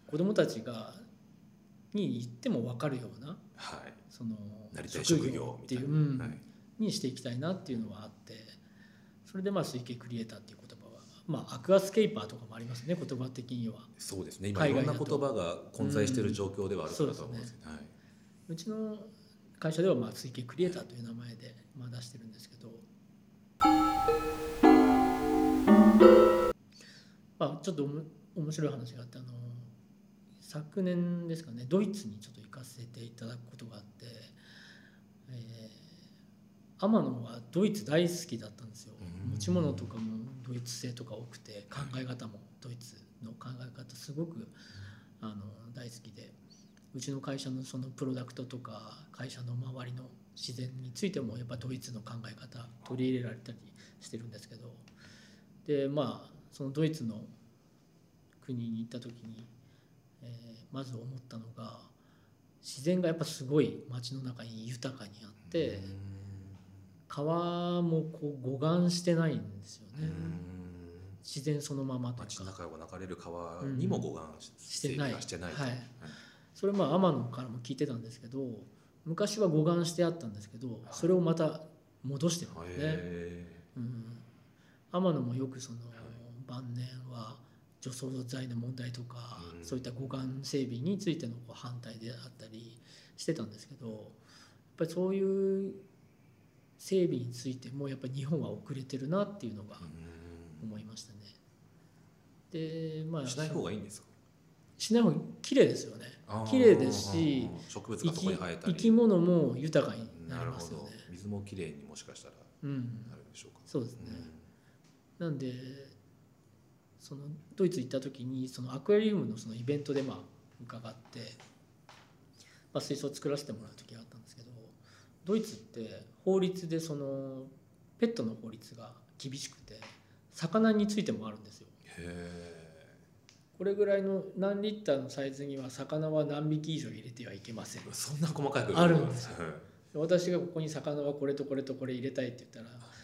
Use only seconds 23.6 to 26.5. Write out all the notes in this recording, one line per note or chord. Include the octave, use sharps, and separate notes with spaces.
D#4 G5 G#5 E6
A#4
C4 D#4 F#4 A4 F#5 G5
G#3 A3 E4 G4
F4 F#4 G#4 B4 C5 E6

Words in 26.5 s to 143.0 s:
まあ、ちょっと面白い話があってあの昨年ですかねドイツにちょっと行かせていただくことがあって、えー天野はドイツ大好きだったんですよ。うん。持ち物とかもドイツ製とか多くて考え方もドイツの考え方すごくあの大好きで。うちの会社のそのプロダクトとか会社の周りの自然についてもやっぱドイツの考え方取り入れられたりしてるんですけど。でまあそのドイツの国に行った時に、えーまず思ったのが自然がやっぱすごい街の中に豊かにあって川もこう護岸してないんですよね。うん。自然そのままという街か中を流れる川にも護岸し,、してない整備がしてないと。はい。それまあ天野からも聞いてたんですけど昔は護岸してあったんですけどそれをまた戻してるんですね。へうん、天野もよくその晩年は除草剤の問題とか、うん。そういった護岸整備についてのこう反対であったりしてたんですけどやっぱりそういう整備についてもやっぱり日本は遅れてるなっていうのがー思いましたね。でまあうんしない方がいいんですか？しない方が綺麗ですよね。綺麗ですし植物生がそこにき生えたり。生き物も豊かになりますよね。水もきれいにもしかしたらうんなるんでしょうか、そうですね、なんでそのドイツ行った時にそのアクアリウムのそのイベントでまあ伺って、まあ、水槽を作らせてもらう時があったんですけどドイツって法律でそのペットの法律が厳しくて魚についてもあるんですよ。へこれぐらいの何リッターのサイズには魚は何匹以上入れてはいけません。えそんな細かくあるんですよ、私がここに魚はこれとこれとこれ入れたいって言ったら「い